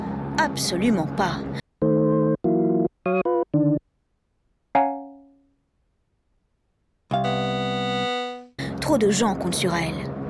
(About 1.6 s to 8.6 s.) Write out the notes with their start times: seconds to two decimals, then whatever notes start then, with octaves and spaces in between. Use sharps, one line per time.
1.82 D#3 A3 C5
2.44 E3 F#3 A#3 E4 F4
3.06 F#3 C#5 F5 D#6
3.25 F4 B4
3.54 D3 D#3 D4
4.75 C#4 C#5 F5 F#5 G#5 A#5
7.11 C2 F5
7.24 B3